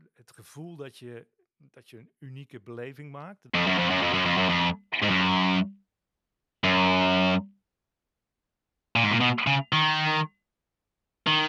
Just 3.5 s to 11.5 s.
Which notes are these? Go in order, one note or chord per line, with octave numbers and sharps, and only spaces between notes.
F2
F#2
F2
F#2
F2
F#2
F2
F#2
F2
G#2
F#2
F#2
A#2
G#2
A#2
B2
C#3
D#3
D#3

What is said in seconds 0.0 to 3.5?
het gevoel dat je dat je een unieke beleving maakt.